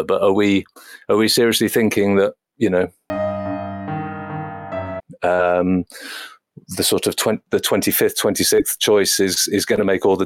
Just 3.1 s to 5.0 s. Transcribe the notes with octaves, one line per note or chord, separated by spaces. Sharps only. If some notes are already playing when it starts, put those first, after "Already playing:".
Already playing: G2 D#5
G2
D#3
D#3
F#2 E5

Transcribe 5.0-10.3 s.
um, the sort of 20, the 25th, 26th choice is, is going to make all the